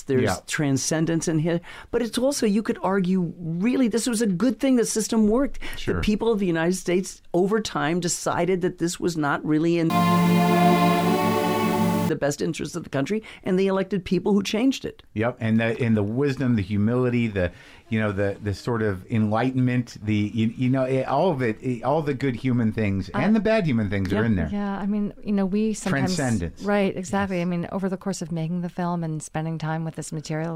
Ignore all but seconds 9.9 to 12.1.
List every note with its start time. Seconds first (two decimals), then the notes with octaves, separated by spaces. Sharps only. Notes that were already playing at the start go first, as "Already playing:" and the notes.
Already playing: G#2 F3 A3 D4 F4
10.23 F4
11.04 F#4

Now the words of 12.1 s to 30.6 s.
the best interest of the country, and they elected people who changed it. Yep, and the and the wisdom, the humility, the you know the the sort of enlightenment, the you, you know eh, all of it, eh, all the good human things and the bad human things are in there. Yeah, I mean, you know, we sometimes Transcendence. right, exactly. I mean, over the course of making the film and spending time with this material